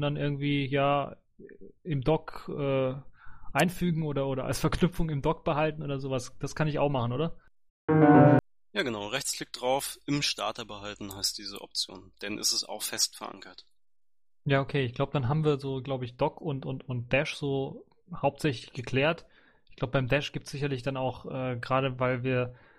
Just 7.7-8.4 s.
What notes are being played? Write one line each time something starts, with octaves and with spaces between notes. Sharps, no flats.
D#3
D3
C3